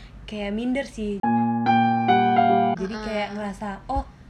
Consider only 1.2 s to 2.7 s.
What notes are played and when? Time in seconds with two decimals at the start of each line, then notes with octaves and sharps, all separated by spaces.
1.23 A#2 G#5
1.66 A#2 G5
2.08 G3 F#5
2.36 F5
2.49 G3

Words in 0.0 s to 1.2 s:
kayak minder sih.